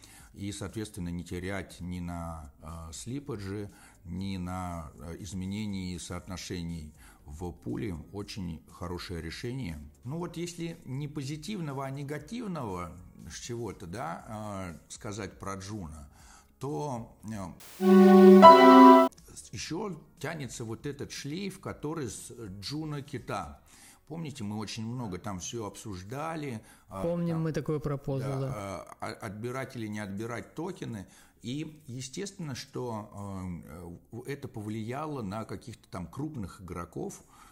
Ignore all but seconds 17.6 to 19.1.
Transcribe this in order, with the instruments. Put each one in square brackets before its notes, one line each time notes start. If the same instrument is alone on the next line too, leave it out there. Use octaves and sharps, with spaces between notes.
[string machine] G3 F#4
[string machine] C4 F#4 G4 [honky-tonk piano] E5 B5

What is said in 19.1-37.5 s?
еще тянется вот этот шлейф, который с Juno кита. Помните, мы очень много там все обсуждали. Помним там, мы такой пропозал, да, да. Отбирать или не отбирать токены. И естественно, что э, это повлияло на каких-то там крупных игроков,